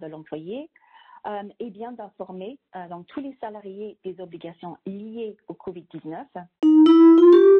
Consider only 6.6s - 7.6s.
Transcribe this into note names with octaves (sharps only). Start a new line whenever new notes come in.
D#4
E4
F4
G4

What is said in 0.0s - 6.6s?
l'employé, euh, est bien d'informer donc, tous les salariés des obligations liées au COVID-19,